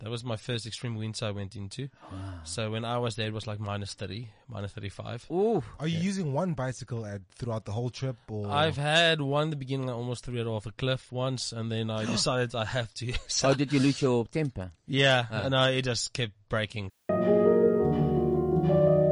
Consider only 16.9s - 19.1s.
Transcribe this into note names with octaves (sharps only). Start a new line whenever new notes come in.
A#2 F#3 D#5
G#4
A#4
A#4
D#2 D3 F#3 F#4
F#4
F4
F4
F2 D#3 F#3 F#4
D5
D#5